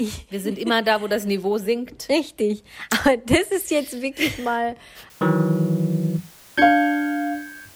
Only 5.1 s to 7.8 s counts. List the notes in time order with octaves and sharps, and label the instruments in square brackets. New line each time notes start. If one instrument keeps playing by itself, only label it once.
[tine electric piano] D#3 E3 F#3
[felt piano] D4 F5 [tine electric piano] G6 G#6 C#7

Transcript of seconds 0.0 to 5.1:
Wir sind immer da, wo das Niveau sinkt. Richtig. Aber das ist jetzt wirklich mal,